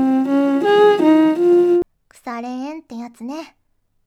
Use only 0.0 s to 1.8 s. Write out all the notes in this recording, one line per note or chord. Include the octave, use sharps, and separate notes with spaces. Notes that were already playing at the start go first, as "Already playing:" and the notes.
Already playing: C4
C#4
G#4
D#4
F4